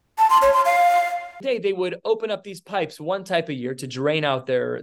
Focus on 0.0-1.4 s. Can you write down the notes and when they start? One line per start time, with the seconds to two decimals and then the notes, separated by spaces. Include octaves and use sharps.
0.18 A5
0.30 C6
0.42 C#5
0.54 C6
0.65 F5